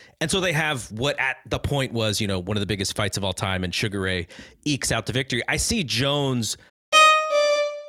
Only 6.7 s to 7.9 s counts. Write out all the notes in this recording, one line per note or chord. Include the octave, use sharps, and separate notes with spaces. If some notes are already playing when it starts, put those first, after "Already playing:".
D#5
D5